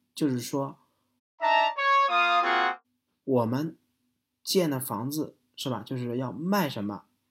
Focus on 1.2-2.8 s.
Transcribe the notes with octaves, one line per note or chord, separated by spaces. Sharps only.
D4 D#4 E5 A5 A#5
C#5
A#3 F4 F5 D#6
A#3 C4 F4 F#4 G#4 F#5